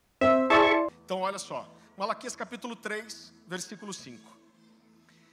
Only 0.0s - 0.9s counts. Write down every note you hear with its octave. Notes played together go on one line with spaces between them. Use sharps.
C4 C5 E5
E4 G#4 D5 E5 A5 C6 C#6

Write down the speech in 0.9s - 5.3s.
Então olha só, Malaquias capítulo 3, versículo 5.